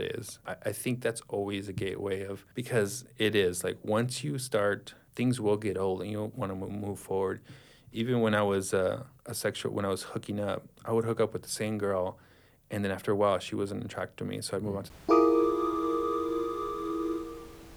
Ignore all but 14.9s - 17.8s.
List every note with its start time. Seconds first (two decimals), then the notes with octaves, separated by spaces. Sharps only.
15.09 E4 F4 G#4 A#4 D6 D#6